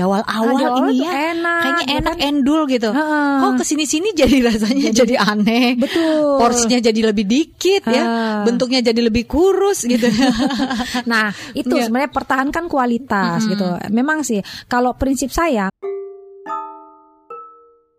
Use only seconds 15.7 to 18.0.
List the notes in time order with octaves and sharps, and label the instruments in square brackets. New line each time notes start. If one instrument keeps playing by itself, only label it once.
[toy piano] G4 G#4 F5
D#4 E5 A5 D#6 E6
A#4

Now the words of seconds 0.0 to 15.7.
awal-awal nah, ini ya enak, kayaknya ya enak endul gitu. Uh, Kok ke sini-sini jadi rasanya jadi, jadi aneh. Betul. Porsinya jadi lebih dikit uh. ya. Bentuknya jadi lebih kurus gitu. nah itu yeah. sebenarnya pertahankan kualitas mm-hmm. gitu. Memang sih kalau prinsip saya